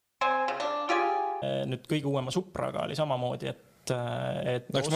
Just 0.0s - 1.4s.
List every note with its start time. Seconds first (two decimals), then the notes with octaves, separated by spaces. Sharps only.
0.21 C4 C5 G#5
0.48 C#3
0.60 D4
0.89 F4 G4 G#4 G#5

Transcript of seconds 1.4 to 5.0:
nüüd kõige uuema Supraga oli samamoodi, et et, et. no eks osa...